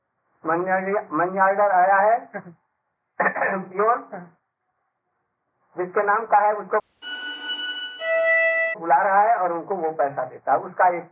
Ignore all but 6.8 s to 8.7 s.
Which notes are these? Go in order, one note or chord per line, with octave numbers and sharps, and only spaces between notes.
F#6
E5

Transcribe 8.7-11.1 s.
बुला रहा है और उनको वो पैसा देता है। उसका एक